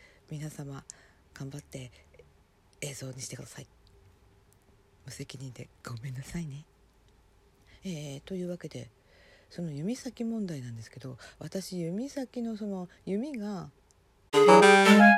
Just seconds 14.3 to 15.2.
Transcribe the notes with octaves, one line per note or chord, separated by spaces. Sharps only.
D3 G#4
G2 E3 F#3
G3 G5
G#3 A4
F5 G#5